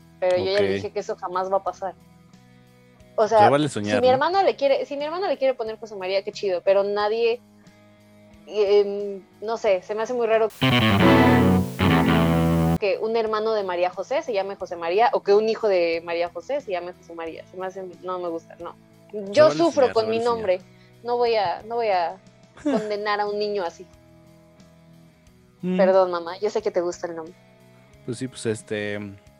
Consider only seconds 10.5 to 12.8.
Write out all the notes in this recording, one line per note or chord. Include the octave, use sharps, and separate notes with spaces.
C3
B2
A2
G2
F#2 C3 F#3 B3 E4 A4
F#2 C3 E3 A3
E2
E2